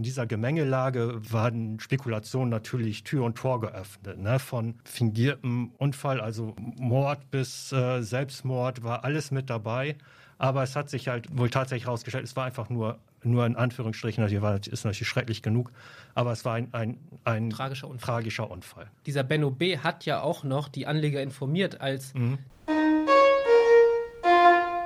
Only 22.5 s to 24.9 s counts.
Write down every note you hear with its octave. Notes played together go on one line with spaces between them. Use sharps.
D#4
C#5
A#4
F4